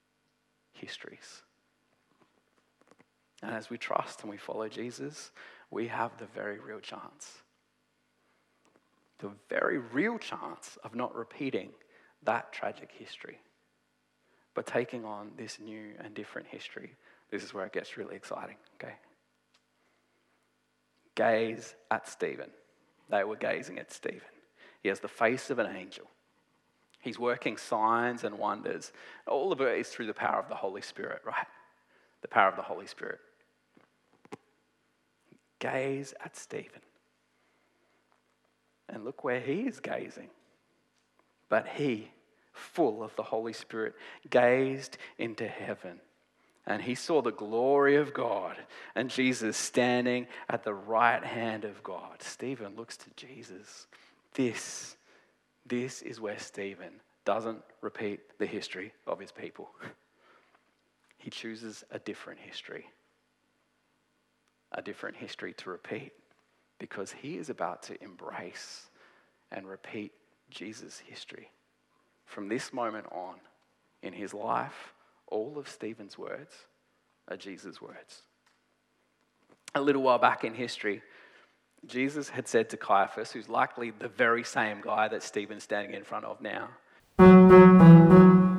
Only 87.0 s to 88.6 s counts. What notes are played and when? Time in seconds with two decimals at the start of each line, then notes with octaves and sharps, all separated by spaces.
87.19 F#3
87.50 F#3
87.80 E3
88.10 F#3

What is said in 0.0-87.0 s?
histories. And as we trust and we follow Jesus, we have the very real chance. The very real chance of not repeating that tragic history, but taking on this new and different history. This is where it gets really exciting, okay? Gaze at Stephen. They were gazing at Stephen. He has the face of an angel. He's working signs and wonders. All of it is through the power of the Holy Spirit, right? The power of the Holy Spirit. Gaze at Stephen. And look where he is gazing. But he, full of the Holy Spirit, gazed into heaven. And he saw the glory of God and Jesus standing at the right hand of God. Stephen looks to Jesus. This, this is where Stephen doesn't repeat the history of his people. He chooses a different history, a different history to repeat because he is about to embrace and repeat Jesus' history. From this moment on in his life, all of Stephen's words are Jesus' words. A little while back in history, Jesus had said to Caiaphas, who's likely the very same guy that Stephen's standing in front of now,